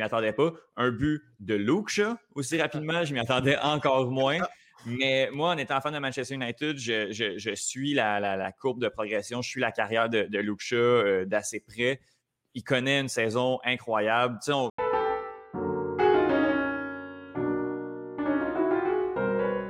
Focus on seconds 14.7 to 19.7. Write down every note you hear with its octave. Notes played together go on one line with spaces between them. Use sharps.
A4 B4
G4 A4
F#2 D3 F#3 A#3
F#4 G#4
D#4 F4
C#4 D#4
C#4
B2 F#3 A#3 D4
D4
C#4 D#4
D#4 F4
E4 F#4
F4 G4
F#4 G#4
B2 G3 C4 A#4 C5
B4 C#5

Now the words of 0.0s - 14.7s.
m'y attendais pas. Un but de Luke aussi rapidement, je m'y attendais encore moins. Mais moi, en étant fan de Manchester United, je, je, suis la, la, courbe de progression, je suis la carrière de, de Luke euh, d'assez près. Il connaît une saison incroyable. Tu sais,